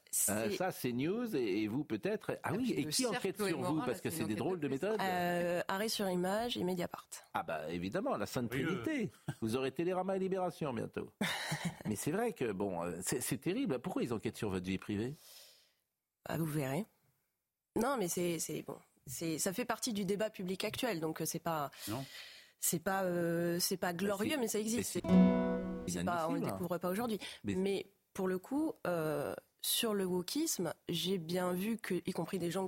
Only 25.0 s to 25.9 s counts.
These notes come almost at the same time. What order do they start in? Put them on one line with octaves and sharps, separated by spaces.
E4 F#3 B3